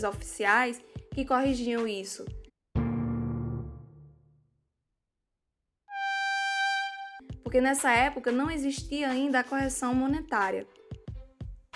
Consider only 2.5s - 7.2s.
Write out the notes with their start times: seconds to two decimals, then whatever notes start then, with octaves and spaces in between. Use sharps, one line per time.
2.75 D2 A#2 D3 A#3
5.91 G5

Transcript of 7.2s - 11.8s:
Porque nessa época não existia ainda a correção monetária.